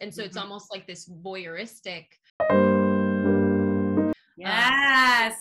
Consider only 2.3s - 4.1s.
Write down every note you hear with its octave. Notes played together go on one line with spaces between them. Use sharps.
D#5
G2 G3 A#3 C5
G2 G3 A#3
A#3 D#4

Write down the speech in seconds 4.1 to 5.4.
Yes.